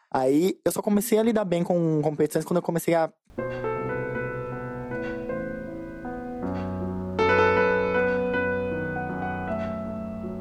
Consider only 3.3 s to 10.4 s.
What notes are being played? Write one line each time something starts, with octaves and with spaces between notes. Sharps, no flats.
B2 C5
A4
C2
B4
B2 B4
B3 B4
A2 B4
A1 C5
A2
B3
F#2
F#3
F#2 A4
B4
A4
F#2 B4
B3 B4
F#2 B4
D#3
F#5
F#2
F#5
A3 E5
A3
F#3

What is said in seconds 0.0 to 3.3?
Aí, eu só comecei a lidar bem com competições quando eu comecei a